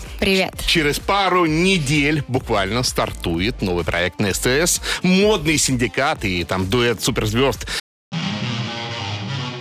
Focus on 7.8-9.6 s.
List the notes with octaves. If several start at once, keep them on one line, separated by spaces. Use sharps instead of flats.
E2
G2
G#2
B2
A#2
G#2
A#2
A#2
G2
G#2
C#3
B2